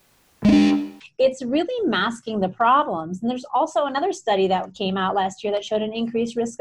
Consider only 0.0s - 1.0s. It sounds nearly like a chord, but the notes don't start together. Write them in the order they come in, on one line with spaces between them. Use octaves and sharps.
G#3 C#4 D4